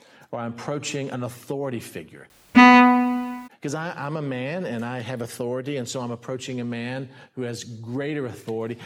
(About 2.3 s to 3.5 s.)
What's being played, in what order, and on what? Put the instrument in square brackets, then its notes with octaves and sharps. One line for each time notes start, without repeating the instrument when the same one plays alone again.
[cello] B3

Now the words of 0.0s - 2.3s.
or I'm approaching an authority figure.